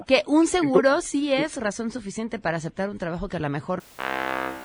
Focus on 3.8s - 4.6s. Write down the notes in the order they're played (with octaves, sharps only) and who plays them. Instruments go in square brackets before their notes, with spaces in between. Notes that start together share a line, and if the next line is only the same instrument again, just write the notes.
[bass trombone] C2